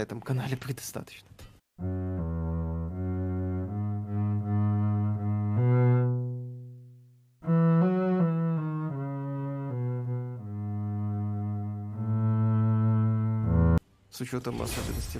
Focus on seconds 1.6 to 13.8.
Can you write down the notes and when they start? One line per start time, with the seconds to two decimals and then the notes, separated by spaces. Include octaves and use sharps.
1.80 F#2
2.18 E2
2.93 F#2
3.68 G#2
4.05 G#2
4.44 G#2
5.18 G#2
5.56 B2
7.45 E3
7.82 F#3
8.20 E3
8.57 D#3
8.94 C#3
9.70 B2
10.08 B2
10.45 G#2
11.95 A2
13.46 E2